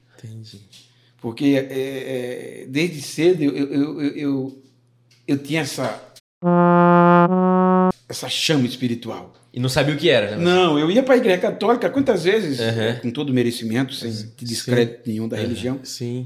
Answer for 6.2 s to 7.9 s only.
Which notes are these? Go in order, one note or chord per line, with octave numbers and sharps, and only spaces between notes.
F3
F#3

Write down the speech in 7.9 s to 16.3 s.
essa chama espiritual. E não sabia o que era, né? Não, eu ia para a igreja católica quantas vezes, Uhum. com todo merecimento, sem descrédito nenhum da religião, Sim.